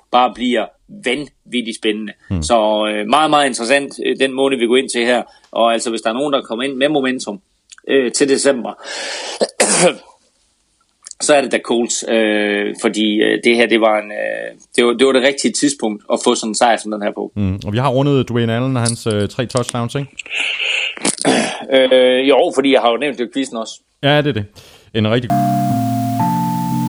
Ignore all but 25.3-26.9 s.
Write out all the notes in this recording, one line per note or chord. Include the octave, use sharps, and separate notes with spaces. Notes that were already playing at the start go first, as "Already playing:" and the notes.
Already playing: C3 G3 A#3 D4 F5
A#2 A3 C4
C3 F3 A#3 D4 A5
C3 F3 A#3 D4